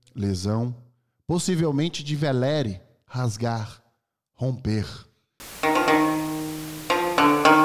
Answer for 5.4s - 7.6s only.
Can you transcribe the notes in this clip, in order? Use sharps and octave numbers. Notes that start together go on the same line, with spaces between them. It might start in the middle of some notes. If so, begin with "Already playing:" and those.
D#3
F3
D#3
F3
D3
D#3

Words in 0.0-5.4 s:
lesão, possivelmente de velere, rasgar, romper.